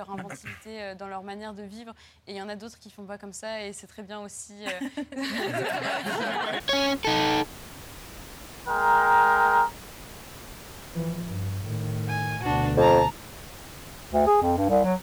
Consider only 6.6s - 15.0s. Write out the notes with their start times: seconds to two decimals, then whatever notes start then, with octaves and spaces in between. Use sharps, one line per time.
6.69 C#4 C#5
7.05 D#4 A4
8.69 G#3 A#4 G5 A#5
10.95 E3 F3
11.25 G2
11.62 A2 D#3
12.08 G#5
12.43 D2 B2 D4 F#4
12.77 F2 A5 A#5
14.13 D2
14.27 G#4
14.42 F2
14.57 G2
14.69 C2
14.84 F#3